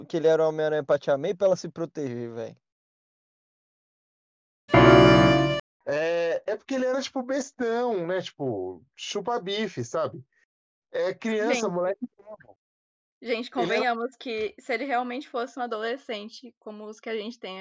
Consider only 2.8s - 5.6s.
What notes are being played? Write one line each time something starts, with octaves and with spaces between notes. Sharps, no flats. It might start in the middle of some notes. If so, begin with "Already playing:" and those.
B1 C#3 F#3 E4 F4 D5 E5